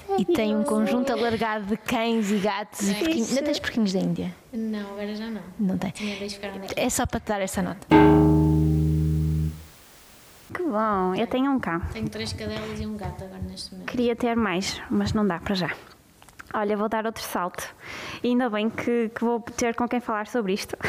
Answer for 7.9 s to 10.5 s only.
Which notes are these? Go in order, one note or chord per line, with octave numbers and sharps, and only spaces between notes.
D#2 D#4 G#4 A5